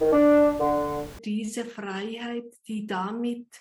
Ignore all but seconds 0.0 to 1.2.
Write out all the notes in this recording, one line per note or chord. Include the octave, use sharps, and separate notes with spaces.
D#3
D4
D3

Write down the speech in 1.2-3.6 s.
diese Freiheit, die damit